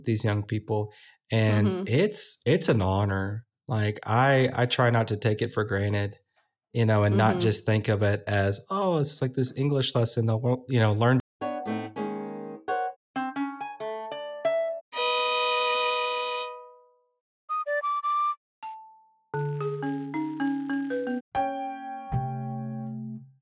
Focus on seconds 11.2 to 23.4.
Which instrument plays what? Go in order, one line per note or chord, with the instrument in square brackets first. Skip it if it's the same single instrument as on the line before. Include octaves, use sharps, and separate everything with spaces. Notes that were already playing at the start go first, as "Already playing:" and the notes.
[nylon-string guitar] B3 D4 C#5
A2 A3 C4 D#4
D#3 G#3 A#3 C#4
A#4 C5 C#5 F#5
[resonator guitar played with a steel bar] C4
C#4
G#5
A3
D5
E5
[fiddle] B4 D#5
[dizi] D#6
D5
D6
D6
[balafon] A5
D3
G#4
C#4
D#4
C#4
C#4
B4
B3
[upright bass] A#3 [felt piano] C#4 G5
[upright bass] C3 A3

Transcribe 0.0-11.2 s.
these young people. And Mhm. it's it's an honor. Like I I try not to take it for granted, you know, and not Mhm. just think of it as, oh, it's like this English lesson. They'll you know, learn